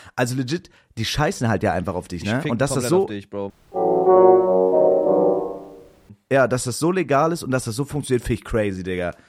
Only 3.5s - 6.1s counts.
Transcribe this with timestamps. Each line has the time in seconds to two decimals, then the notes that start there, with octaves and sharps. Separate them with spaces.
3.74 A1 A2 F#3 G4
4.06 A#1 A#2 F#3 F#4
4.38 F#2 F#3
4.70 D2 C3 D#3 F#3 D#4
5.02 A1 G2 D#3 F#3 D4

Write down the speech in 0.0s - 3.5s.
Also legit, die scheißen halt ja einfach auf dich, ne? Und dass das so, dich,